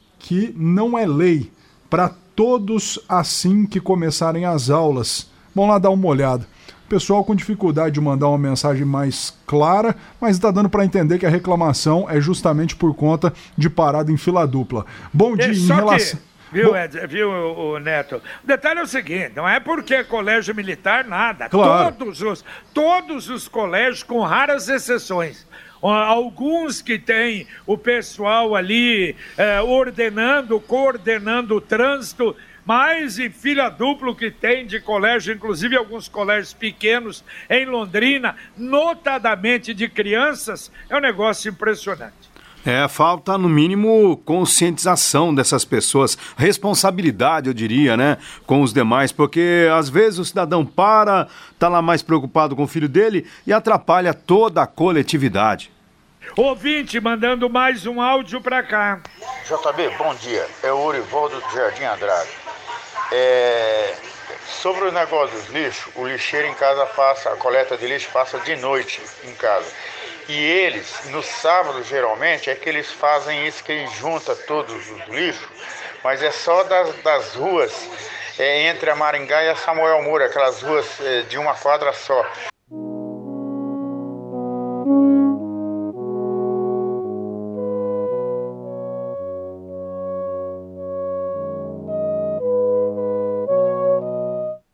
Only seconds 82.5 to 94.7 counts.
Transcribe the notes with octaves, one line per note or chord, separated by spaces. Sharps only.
B2 G#3 D#4
C#4
B2 F#3
B3
G#2 G#3 C#4
D#4
B2 G#3 F#4
G#2 G#3
B4
B2 F#3
C#5
F#2 F#3
C#5
F#2 F#3
C#5
F#2 D#3 G#3
D#5
G#2 G#3 B4
B4
B2 F#3 C#5
D#5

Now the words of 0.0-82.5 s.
que não é lei para todos assim que começarem as aulas. Vamos lá dar uma olhada pessoal com dificuldade de mandar uma mensagem mais clara, mas está dando para entender que a reclamação é justamente por conta de parada em fila dupla. Bom dia, em relação. Que... Viu, Ed, viu, o, Neto? O detalhe é o seguinte: não é porque é colégio militar, nada. Claro. Todos os, todos os colégios, com raras exceções. Alguns que têm o pessoal ali eh, ordenando, coordenando o trânsito, mas em filha duplo que tem de colégio, inclusive alguns colégios pequenos em Londrina, notadamente de crianças, é um negócio impressionante. É, falta no mínimo conscientização dessas pessoas, responsabilidade, eu diria, né, com os demais, porque às vezes o cidadão para, tá lá mais preocupado com o filho dele e atrapalha toda a coletividade. Ouvinte mandando mais um áudio para cá. JB, bom dia. É o Urivaldo do Jardim Andrade. É, sobre o negócio dos lixos, o lixeiro em casa passa, a coleta de lixo passa de noite em casa. E eles, no sábado, geralmente, é que eles fazem isso, que eles juntam todos os lixos, mas é só das, das ruas é, entre a Maringá e a Samuel Moura, aquelas ruas é, de uma quadra só.